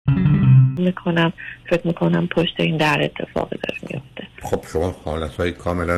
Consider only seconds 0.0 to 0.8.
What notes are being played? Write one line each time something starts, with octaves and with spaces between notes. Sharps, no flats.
C#3
F#3
D3
G3
C3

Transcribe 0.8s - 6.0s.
می‌کنم فکر می‌کنم پشت این در اتفاقی داره میافته. خب شما حالت های کاملا